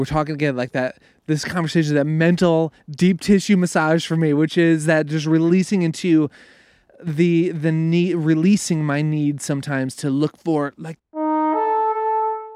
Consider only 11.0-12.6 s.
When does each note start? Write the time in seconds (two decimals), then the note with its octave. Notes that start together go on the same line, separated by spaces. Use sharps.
11.15 D#4
11.54 A4
11.94 A4